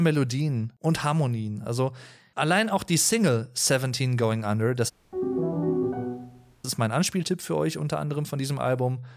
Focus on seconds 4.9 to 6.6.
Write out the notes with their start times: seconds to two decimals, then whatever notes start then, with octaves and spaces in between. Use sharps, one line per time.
5.13 F#4
5.22 C3 G4
5.32 F#4
5.37 E3 E4
5.52 E3 D4
5.62 F#4
5.68 C3
5.73 F#4
5.82 B2 G4
5.93 F#5
5.97 B2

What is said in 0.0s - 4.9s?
Melodien und Harmonien. Also allein auch die Single 17 Going Under, das